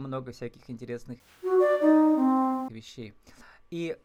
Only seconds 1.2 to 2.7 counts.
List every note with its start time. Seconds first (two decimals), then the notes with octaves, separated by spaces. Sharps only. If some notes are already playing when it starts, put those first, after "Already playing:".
1.44 F#4
1.60 D5
1.82 D#4
2.16 C4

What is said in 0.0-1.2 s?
много всяких интересных